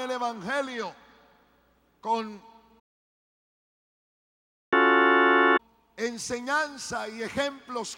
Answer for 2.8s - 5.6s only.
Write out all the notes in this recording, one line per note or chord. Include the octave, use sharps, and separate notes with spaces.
C#4 F4 F#4 A4